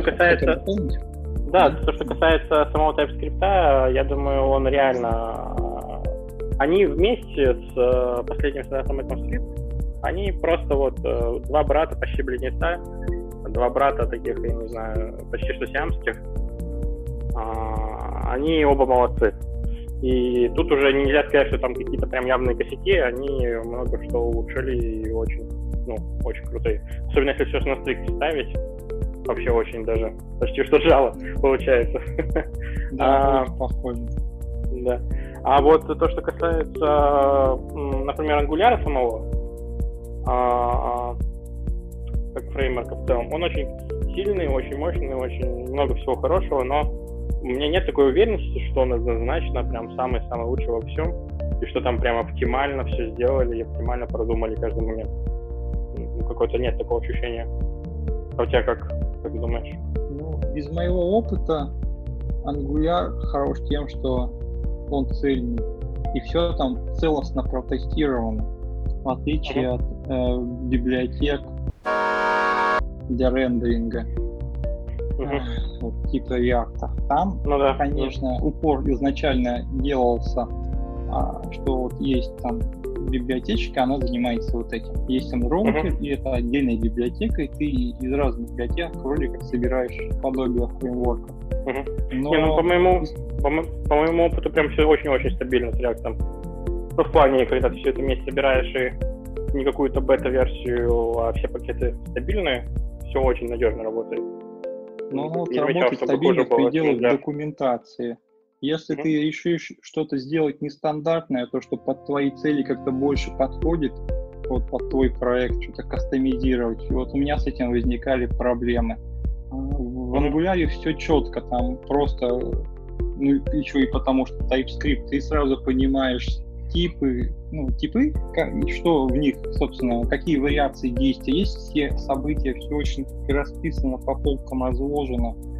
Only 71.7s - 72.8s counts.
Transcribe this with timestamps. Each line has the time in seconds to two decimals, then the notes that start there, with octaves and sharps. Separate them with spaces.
71.85 G#3 B3 D#4 F#4 A#4 C#5
72.56 A#4 C#5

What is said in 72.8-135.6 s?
для рендеринга. Uh-huh. Вот, типа React. Там, ну, да. конечно, упор изначально делался, а, что вот есть там библиотечка, она занимается вот этим. Есть там ромки, uh-huh. и это отдельная библиотека, и ты из разных библиотек вроде как собираешь подобие фреймворка. Uh-huh. Но... Не, ну, по моему, по, по моему опыту прям все очень-очень стабильно с React. Ну, в плане, когда ты все это вместе собираешь и не какую-то бета-версию, а все пакеты стабильные, все очень надежно работает. Ну, вот не работает стабильно в пределах да. документации. Если mm-hmm. ты решишь что-то сделать нестандартное, то, что под твои цели как-то больше подходит, вот под твой проект, что-то кастомизировать, и вот у меня с этим возникали проблемы. А, в Angular все четко, там просто, ну, еще и потому что TypeScript, ты сразу понимаешь, типы, ну, типы, как, что в них, собственно, какие вариации действия, есть все события, все очень расписано, по полкам разложено,